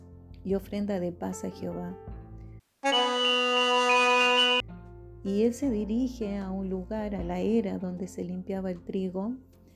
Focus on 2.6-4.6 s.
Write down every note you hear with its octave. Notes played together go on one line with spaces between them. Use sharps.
C#4
B3 F#7
F7
F7
D#7
F7
F#7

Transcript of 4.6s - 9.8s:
Y él se dirige a un lugar, a la era donde se limpiaba el trigo,